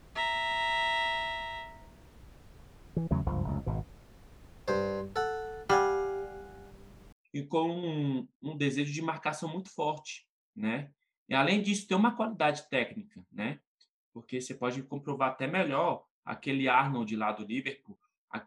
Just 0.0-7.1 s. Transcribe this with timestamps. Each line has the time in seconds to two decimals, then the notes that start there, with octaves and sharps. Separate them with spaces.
0.15 E5 A#5
2.96 E3
3.11 E2 C#3 F#3 A3
3.26 F#1 C#2 G2 F3
3.44 F1 C#2
3.66 G#1 B2
4.68 G2 C5
5.16 A4 F#5
5.70 G3 F5 F#5 G#5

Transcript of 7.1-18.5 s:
e com um, um desejo de marcação muito forte, né? E além disso, ter uma qualidade técnica, né? Porque você pode comprovar até melhor aquele Arnold lá do Liverpool.